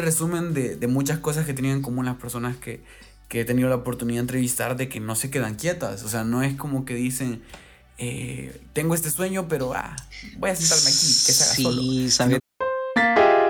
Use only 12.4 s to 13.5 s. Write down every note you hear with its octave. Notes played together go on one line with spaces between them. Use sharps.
C5
A#3 A6 B6
F4 G4 G#4 D#5 E5 G5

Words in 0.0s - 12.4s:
resumen de, muchas cosas que tenían en común las personas que, que he tenido la oportunidad de entrevistar de que no se quedan quietas. O sea, no es como que dicen, eh, tengo este sueño, pero ah, voy a sentarme aquí, que se haga sí, solo. Sino